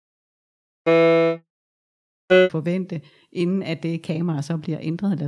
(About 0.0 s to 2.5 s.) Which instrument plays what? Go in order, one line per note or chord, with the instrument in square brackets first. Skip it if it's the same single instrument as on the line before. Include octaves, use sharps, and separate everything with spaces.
[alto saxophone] E3
F#3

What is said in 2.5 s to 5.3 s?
forvente, inden at det kamera så bliver ændret eller